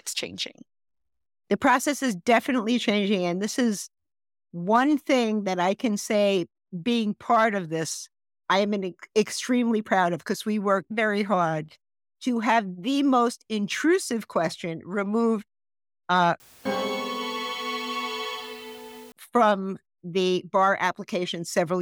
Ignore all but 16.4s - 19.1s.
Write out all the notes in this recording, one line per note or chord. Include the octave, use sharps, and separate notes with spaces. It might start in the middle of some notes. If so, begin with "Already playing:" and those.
G3 G#3 B3 C4 A4 C#6